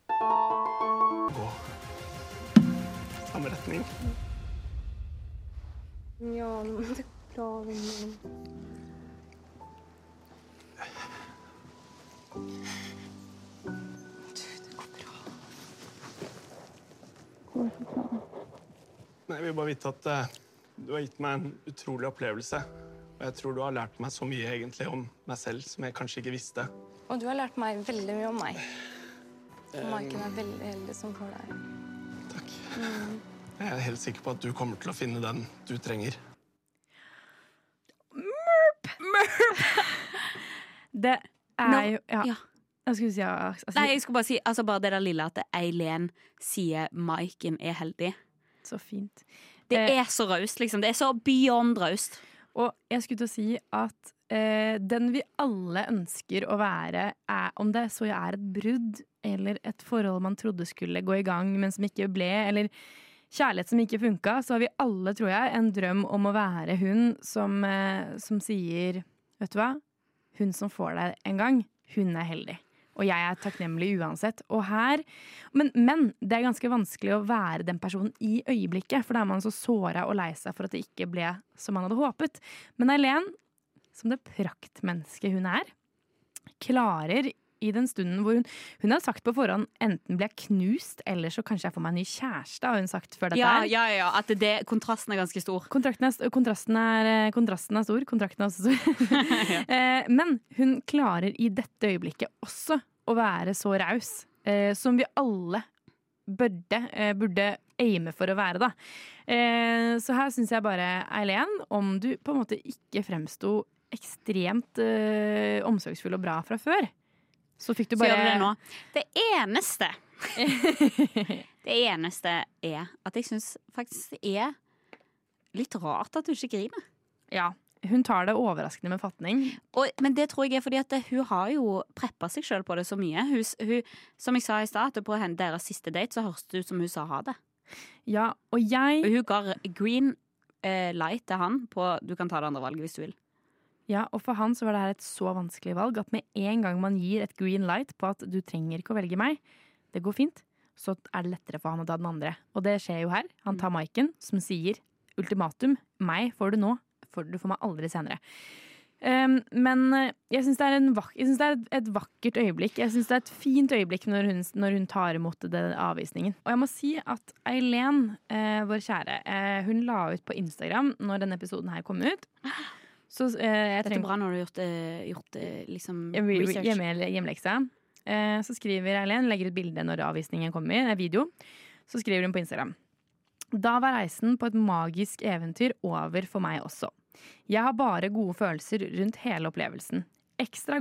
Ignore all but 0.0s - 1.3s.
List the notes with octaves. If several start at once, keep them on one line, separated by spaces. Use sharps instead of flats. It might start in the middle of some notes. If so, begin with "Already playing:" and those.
A5
A3 G#5
A#5
A5
A3 B5
C6
A3 C#6
C#6
E4